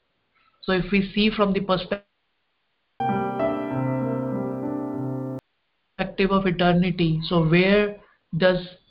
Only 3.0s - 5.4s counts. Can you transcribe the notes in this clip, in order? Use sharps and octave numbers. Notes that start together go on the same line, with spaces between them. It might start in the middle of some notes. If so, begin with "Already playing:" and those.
Already playing: C3 A#3 G5
G3
D4 E5
C3
A#3
G3
D4
C3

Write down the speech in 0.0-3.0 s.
so if we see from the perspective